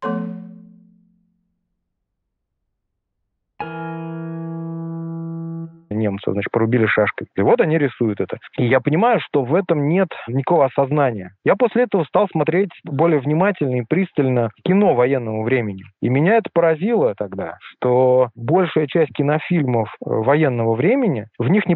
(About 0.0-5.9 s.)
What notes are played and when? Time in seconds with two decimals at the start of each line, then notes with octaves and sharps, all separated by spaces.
0.02 F3 A3 B3 A4 C#5 C6
3.60 E3 A#4 G#5